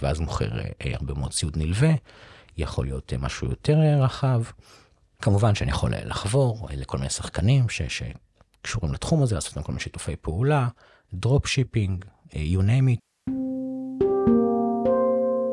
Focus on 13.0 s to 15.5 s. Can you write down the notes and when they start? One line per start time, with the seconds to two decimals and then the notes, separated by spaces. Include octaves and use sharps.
13.27 C4
14.01 G4
14.27 A#3
14.85 C5